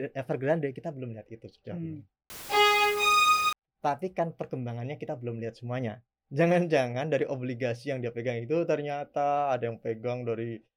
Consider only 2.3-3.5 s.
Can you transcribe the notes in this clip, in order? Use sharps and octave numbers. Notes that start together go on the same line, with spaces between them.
G#4
D#6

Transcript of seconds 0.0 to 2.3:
Evergrande kita belum lihat itu sejauh hmm. ini